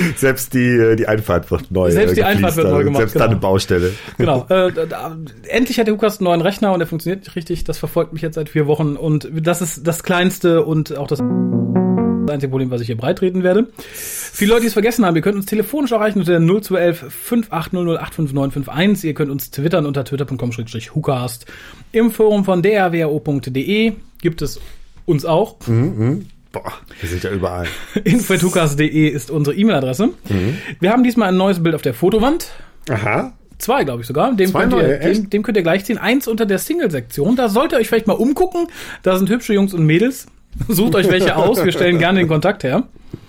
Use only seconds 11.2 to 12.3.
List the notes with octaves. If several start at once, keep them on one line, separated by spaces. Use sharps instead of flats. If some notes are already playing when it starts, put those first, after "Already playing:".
Already playing: A#2 B3
F#3
A#2
F#3
F#2 A#3